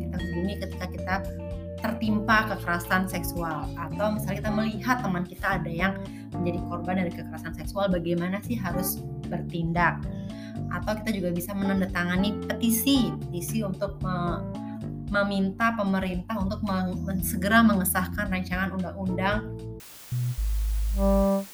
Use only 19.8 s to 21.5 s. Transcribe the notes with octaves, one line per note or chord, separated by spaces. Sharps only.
B2
G#1
G3